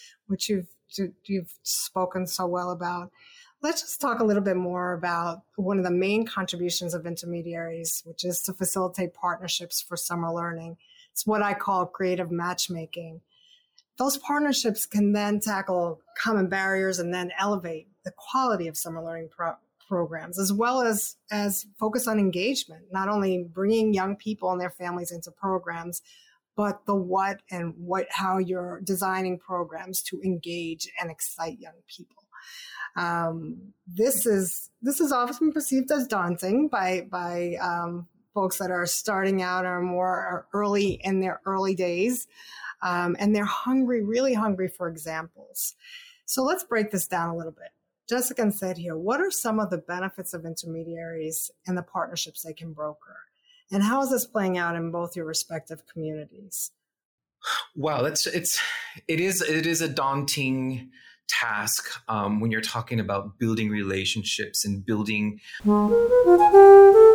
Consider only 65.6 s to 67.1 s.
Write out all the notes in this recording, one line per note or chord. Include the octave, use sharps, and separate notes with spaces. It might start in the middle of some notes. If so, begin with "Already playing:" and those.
G#3
A#4
B4
F4
G#5
G4
A4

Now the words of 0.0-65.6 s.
which you've you've spoken so well about. Let's just talk a little bit more about one of the main contributions of intermediaries, which is to facilitate partnerships for summer learning. It's what I call creative matchmaking. Those partnerships can then tackle common barriers and then elevate the quality of summer learning pro- programs, as well as, as focus on engagement, not only bringing young people and their families into programs, but the what and what, how you're designing programs to engage and excite young people. Um, this is this is often perceived as daunting by by um, folks that are starting out or more early in their early days, um, and they're hungry, really hungry for examples. So let's break this down a little bit. Jessica said here, what are some of the benefits of intermediaries and the partnerships they can broker? And how is this playing out in both your respective communities? Wow, that's it's it is it is a daunting task um, when you're talking about building relationships and building